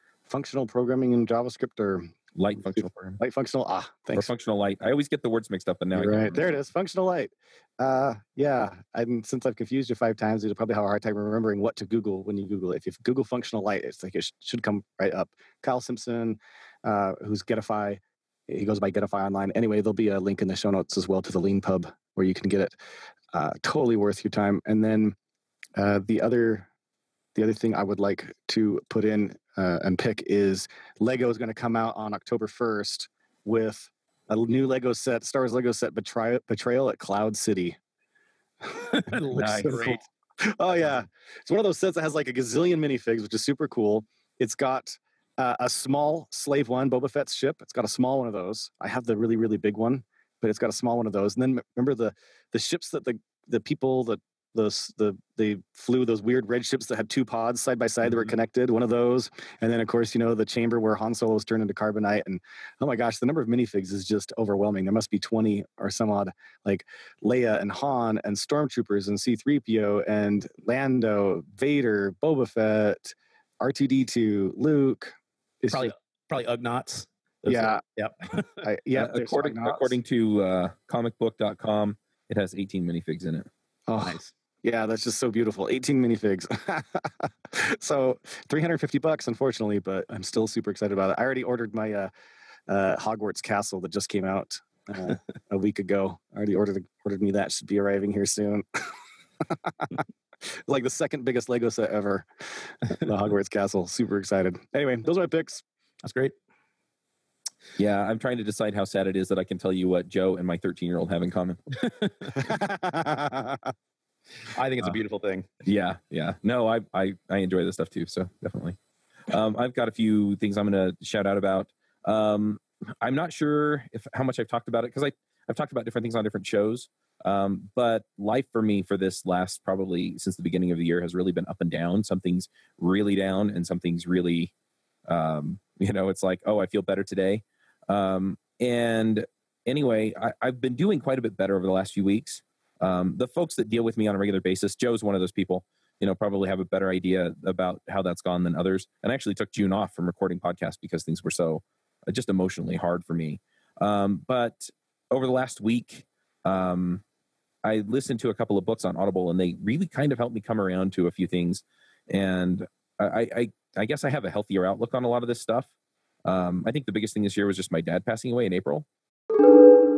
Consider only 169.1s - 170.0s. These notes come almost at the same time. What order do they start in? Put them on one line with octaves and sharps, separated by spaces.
A4 G#4 D4 B4 D#4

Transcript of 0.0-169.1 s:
Functional Programming in JavaScript or Light Functional Programming. Light Functional. Ah, thanks. Or Functional Light. I always get the words mixed up, and now right there it is. Functional Light. Uh, yeah, and since I've confused you five times, you'll probably have a hard time remembering what to Google when you Google it. If you Google Functional Light, it's like it sh- should come right up. Kyle Simpson, uh, who's Getify. He goes by Getify online. Anyway, there'll be a link in the show notes as well to the Leanpub where you can get it uh, totally worth your time. And then uh, the other the other thing I would like to put in uh, and pick is Lego is going to come out on October first with a new Lego set, Star Wars Lego set, Betrayal, Betrayal at Cloud City. looks nice. great. oh yeah, it's one of those sets that has like a gazillion minifigs, which is super cool. It's got uh, a small Slave One Boba Fett's ship. It's got a small one of those. I have the really really big one, but it's got a small one of those. And then remember the the ships that the the people that those the they flew those weird red ships that had two pods side by side mm-hmm. that were mm-hmm. connected. One of those, and then of course you know the chamber where Han Solo was turned into carbonite. And oh my gosh, the number of minifigs is just overwhelming. There must be twenty or some odd, like Leia and Han and stormtroopers and C three PO and Lando, Vader, Boba Fett, R two D two, Luke. It's probably just, probably Ugnaughts. yeah. yep. I, yeah. according according to uh, comicbook.com, it has 18 minifigs in it. Oh, nice. Yeah, that's just so beautiful. 18 minifigs. so 350 bucks, unfortunately, but I'm still super excited about it. I already ordered my uh, uh, Hogwarts Castle that just came out uh, a week ago. I already ordered ordered me that. Should be arriving here soon. like the second biggest Lego set ever. the Hogwarts Castle. Super excited. Anyway, those are my picks. That's great. Yeah, I'm trying to decide how sad it is that I can tell you what Joe and my 13 year old have in common. I think it's a uh, beautiful thing. Yeah, yeah. No, I I, I enjoy this stuff too. So definitely. Um, I've got a few things I'm going to shout out about. Um, I'm not sure if how much I've talked about it because I I've talked about different things on different shows. Um, but life for me for this last probably since the beginning of the year has really been up and down. Something's really down and something's really, um, you know, it's like, oh, I feel better today. Um, and anyway, I, have been doing quite a bit better over the last few weeks. Um, the folks that deal with me on a regular basis, Joe's one of those people, you know, probably have a better idea about how that's gone than others. And I actually took June off from recording podcasts because things were so uh, just emotionally hard for me. Um, but over the last week, um, I listened to a couple of books on Audible, and they really kind of helped me come around to a few things. And I, I, I guess I have a healthier outlook on a lot of this stuff. Um, I think the biggest thing this year was just my dad passing away in April.